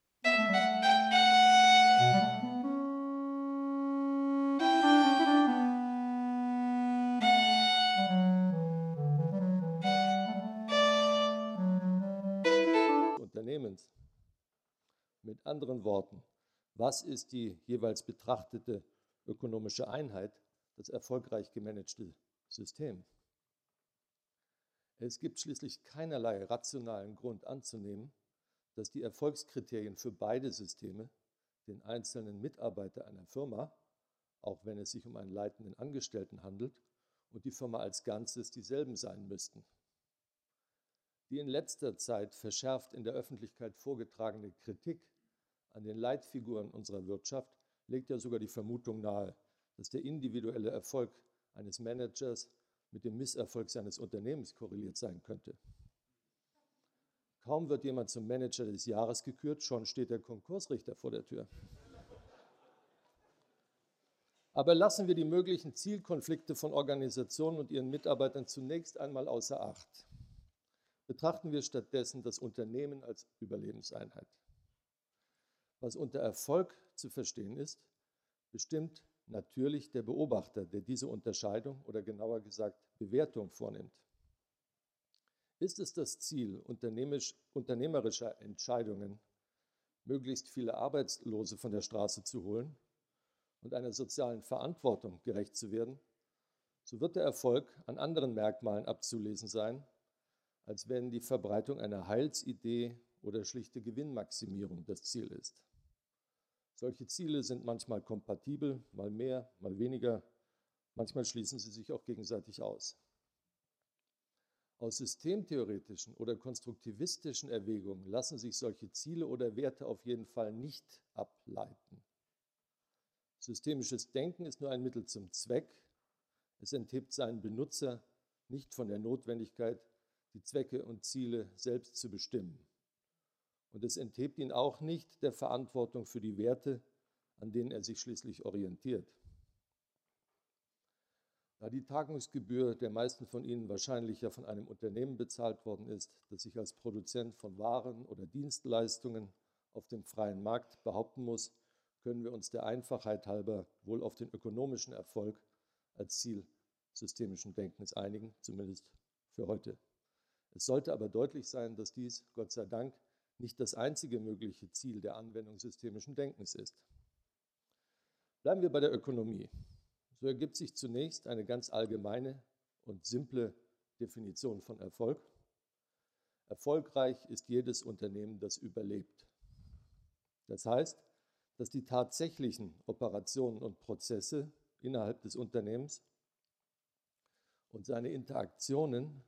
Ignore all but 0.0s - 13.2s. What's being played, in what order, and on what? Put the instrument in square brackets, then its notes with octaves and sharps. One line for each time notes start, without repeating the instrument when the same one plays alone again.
[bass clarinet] B3 [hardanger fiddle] E5
[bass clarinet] A3
[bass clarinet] G3 [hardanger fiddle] F#5
[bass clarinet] A3
[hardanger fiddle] G5
F#5
[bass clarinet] B2
G3
A3
B3
C#4
[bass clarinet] E4 [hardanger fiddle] G5
[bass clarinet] D4
C#4
E4
D4
B3
[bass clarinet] A3 [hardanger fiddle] F#5
[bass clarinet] G3
F#3
E3
D3
E3
G3
F#3
E3
[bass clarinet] G3 [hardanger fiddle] F#5
[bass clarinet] A3
G3
A3
[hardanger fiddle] D5
[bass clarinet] F#3
F#3
G3
G3
[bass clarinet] E4 [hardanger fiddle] B4
[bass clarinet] E4
[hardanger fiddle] A4
[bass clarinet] D4
E4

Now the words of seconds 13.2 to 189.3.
Unternehmens? Mit anderen Worten, was ist die jeweils betrachtete ökonomische Einheit, das erfolgreich gemanagte System? Es gibt schließlich keinerlei rationalen Grund anzunehmen, dass die Erfolgskriterien für beide Systeme den einzelnen Mitarbeiter einer Firma auch wenn es sich um einen leitenden Angestellten handelt, und die Firma als Ganzes dieselben sein müssten. Die in letzter Zeit verschärft in der Öffentlichkeit vorgetragene Kritik an den Leitfiguren unserer Wirtschaft legt ja sogar die Vermutung nahe, dass der individuelle Erfolg eines Managers mit dem Misserfolg seines Unternehmens korreliert sein könnte. Kaum wird jemand zum Manager des Jahres gekürt, schon steht der Konkursrichter vor der Tür. Aber lassen wir die möglichen Zielkonflikte von Organisationen und ihren Mitarbeitern zunächst einmal außer Acht. Betrachten wir stattdessen das Unternehmen als Überlebenseinheit. Was unter Erfolg zu verstehen ist, bestimmt natürlich der Beobachter, der diese Unterscheidung oder genauer gesagt Bewertung vornimmt. Ist es das Ziel unternehmerischer Entscheidungen, möglichst viele Arbeitslose von der Straße zu holen und einer sozialen Verantwortung gerecht zu werden, so wird der Erfolg an anderen Merkmalen abzulesen sein, als wenn die Verbreitung einer Heilsidee oder schlichte Gewinnmaximierung das Ziel ist. Solche Ziele sind manchmal kompatibel, mal mehr, mal weniger, manchmal schließen sie sich auch gegenseitig aus. Aus systemtheoretischen oder konstruktivistischen Erwägungen lassen sich solche Ziele oder Werte auf jeden Fall nicht ableiten. Systemisches Denken ist nur ein Mittel zum Zweck. Es enthebt seinen Benutzer nicht von der Notwendigkeit, die Zwecke und Ziele selbst zu bestimmen. Und es enthebt ihn auch nicht der Verantwortung für die Werte, an denen er sich schließlich orientiert. Da die Tagungsgebühr der meisten von Ihnen wahrscheinlich ja von einem Unternehmen bezahlt worden ist, das sich als Produzent von Waren oder Dienstleistungen auf dem freien Markt behaupten muss, können wir uns der Einfachheit halber wohl auf den ökonomischen Erfolg als Ziel systemischen Denkens einigen, zumindest für heute. Es sollte aber deutlich sein, dass dies, Gott sei Dank, nicht das einzige mögliche Ziel der Anwendung systemischen Denkens ist. Bleiben wir bei der Ökonomie. So ergibt sich zunächst eine ganz allgemeine und simple Definition von Erfolg. Erfolgreich ist jedes Unternehmen, das überlebt. Das heißt, dass die tatsächlichen Operationen und Prozesse innerhalb des Unternehmens und seine Interaktionen